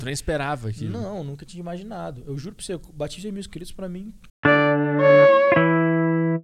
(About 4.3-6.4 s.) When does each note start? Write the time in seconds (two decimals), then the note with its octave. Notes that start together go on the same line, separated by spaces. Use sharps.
4.45 D3 D4 D5
5.01 C#5
5.52 F4
5.56 E3 E4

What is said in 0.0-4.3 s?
Tu nem esperava aquilo. Não, nunca tinha imaginado. Eu juro pra você, eu bati 100 mil inscritos, pra mim